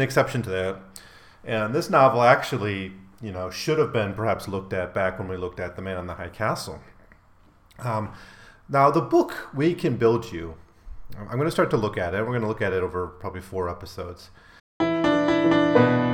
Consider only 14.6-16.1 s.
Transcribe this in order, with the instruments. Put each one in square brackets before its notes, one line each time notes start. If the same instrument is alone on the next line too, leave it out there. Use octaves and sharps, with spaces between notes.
[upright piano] E3 [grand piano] E4
[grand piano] D4
[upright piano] E3
[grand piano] E4
[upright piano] E3
[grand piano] D4
[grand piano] B2 [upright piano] B4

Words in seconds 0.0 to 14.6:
exception to that, and this novel actually, you know, should have been perhaps looked at back when we looked at The Man on the High Castle. Um, now, the book We Can Build You, I'm going to start to look at it. We're going to look at it over probably four episodes.